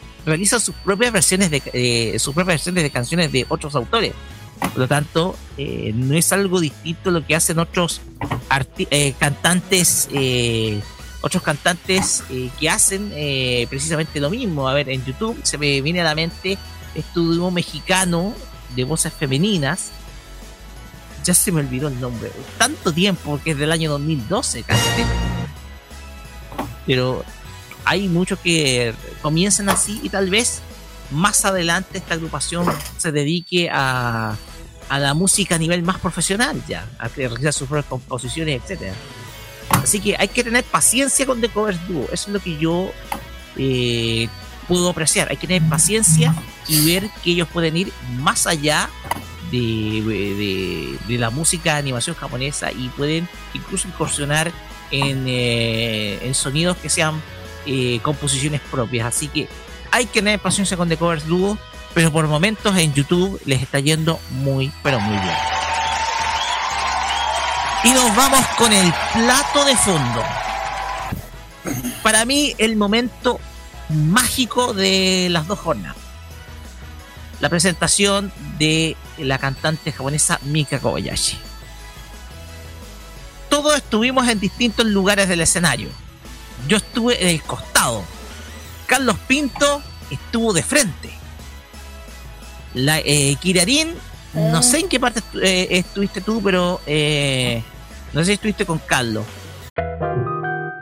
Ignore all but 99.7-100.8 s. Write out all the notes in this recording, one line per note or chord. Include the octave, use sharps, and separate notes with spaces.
E2 B4 E5 F5
D#3 F4 G4 B4 D#5 F5
A2 C3 F#4
D#6
F#5 G6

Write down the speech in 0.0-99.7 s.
realizan sus propias versiones de eh, sus propias versiones de canciones de otros autores. Por lo tanto, eh, no es algo distinto lo que hacen otros eh, cantantes, eh, otros cantantes que hacen precisamente lo mismo. A ver, en YouTube se me viene a la mente este dúo mexicano de voces femeninas. Ya se me olvidó el nombre. Tanto tiempo que es del año 2012, cállate. Pero hay muchos que comienzan así y tal vez más adelante esta agrupación se dedique a, a la música a nivel más profesional ya, a realizar sus propias composiciones, etcétera. Así que hay que tener paciencia con The Covers Duo, eso es lo que yo eh, puedo apreciar. Hay que tener paciencia y ver que ellos pueden ir más allá de, de- la música de animación japonesa y pueden incluso incursionar en, eh, en sonidos que sean eh, composiciones propias. Así que hay que tener paciencia con The Covers Duo, pero por momentos en YouTube les está yendo muy, pero muy bien. Y nos vamos con el plato de fondo. Para mí, el momento mágico de las dos jornadas. La presentación de la cantante japonesa Mika Kobayashi. Todos estuvimos en distintos lugares del escenario. Yo estuve en el costado. Carlos Pinto estuvo de frente. La, eh, Kirarin, no sé en qué parte estu- eh, estuviste tú, pero eh, no sé si estuviste con Carlos,